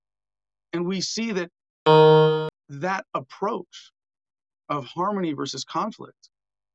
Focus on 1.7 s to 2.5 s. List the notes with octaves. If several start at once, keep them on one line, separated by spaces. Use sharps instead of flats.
D#3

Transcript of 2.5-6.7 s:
that approach of harmony versus conflict